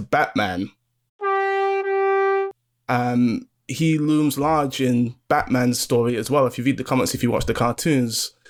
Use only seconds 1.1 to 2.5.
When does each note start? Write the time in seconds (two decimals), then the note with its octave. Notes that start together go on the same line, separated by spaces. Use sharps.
1.22 G4
1.82 G4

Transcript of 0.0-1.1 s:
Batman,